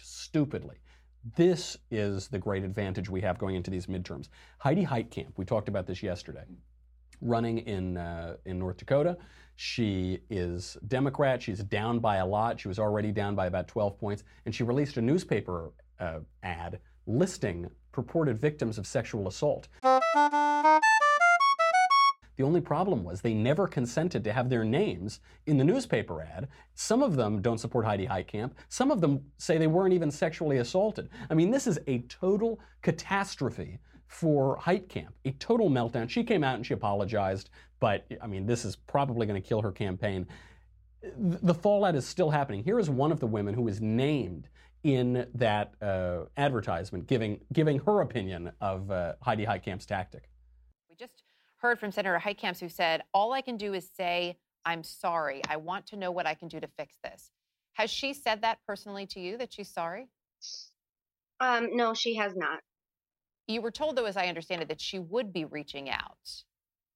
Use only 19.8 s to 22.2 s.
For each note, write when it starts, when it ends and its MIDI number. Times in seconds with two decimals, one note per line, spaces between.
19.84 19.97 60
20.01 20.13 76
20.15 20.27 62
20.32 20.61 62
20.63 20.77 63
20.83 20.98 81
21.01 21.17 74
21.20 21.36 77
21.40 21.52 85
21.59 21.70 76
21.73 21.85 78
21.91 22.09 85